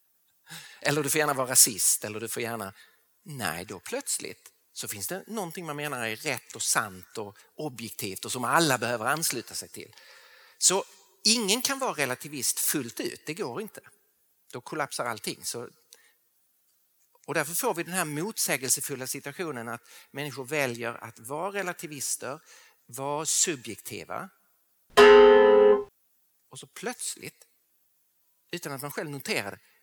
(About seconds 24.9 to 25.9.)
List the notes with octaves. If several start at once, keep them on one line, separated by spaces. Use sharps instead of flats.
G#3 B3 C4 A4